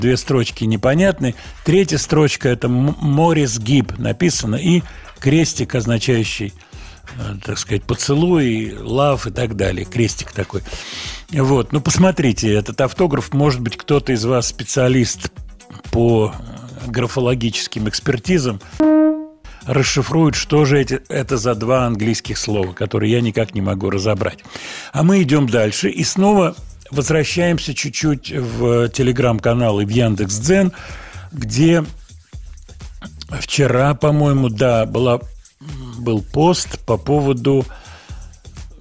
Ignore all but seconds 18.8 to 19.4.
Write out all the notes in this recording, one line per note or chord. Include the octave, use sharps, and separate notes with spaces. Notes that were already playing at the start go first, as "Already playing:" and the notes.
Already playing: D#4